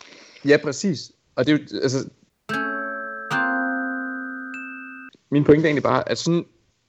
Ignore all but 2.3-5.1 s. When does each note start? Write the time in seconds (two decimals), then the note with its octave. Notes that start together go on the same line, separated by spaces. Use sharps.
2.49 A3 C#4 E6 G6 G#6
3.31 A#3 C4 F4 D#6 F#6 G6
4.54 E7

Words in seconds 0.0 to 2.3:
Ja, præcis. Og det er jo, altså,